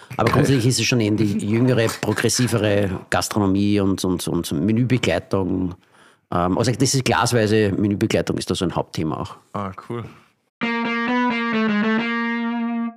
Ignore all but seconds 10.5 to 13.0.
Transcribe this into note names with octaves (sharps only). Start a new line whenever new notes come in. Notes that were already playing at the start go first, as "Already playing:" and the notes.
A#3
A#3
B3
A#3
A3
G#3
A3
A#3